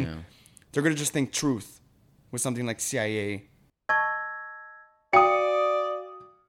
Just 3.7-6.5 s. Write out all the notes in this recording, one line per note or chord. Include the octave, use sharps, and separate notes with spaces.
D#5 A5 C#6 E6 G#6 A#6
F#4 D5 F5 G5 D#6 C#7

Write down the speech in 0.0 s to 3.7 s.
Yeah. They're gonna just think truth with something like CIA,